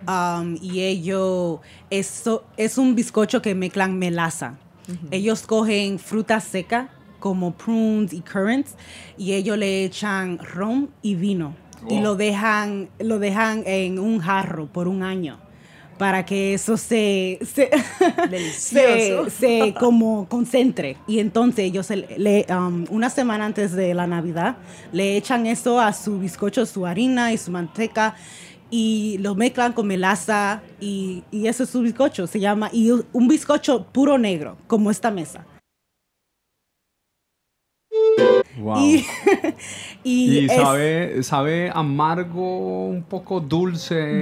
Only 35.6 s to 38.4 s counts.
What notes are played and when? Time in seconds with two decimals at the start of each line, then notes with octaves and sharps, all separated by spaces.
37.92 A4
38.17 G4 B4 C5 D5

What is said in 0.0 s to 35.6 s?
um, y ellos, eso, es un bizcocho que mezclan melaza. Ellos cogen fruta seca como prunes y currants y ellos le echan ron y vino y lo dejan, lo dejan en un jarro por un año para que eso se, se, Delicioso. se, se como concentre. Y entonces ellos le, um, una semana antes de la Navidad le echan eso a su bizcocho, su harina y su manteca y lo mezclan con melaza y, y eso es su bizcocho. Se llama, y un bizcocho puro negro, como esta mesa.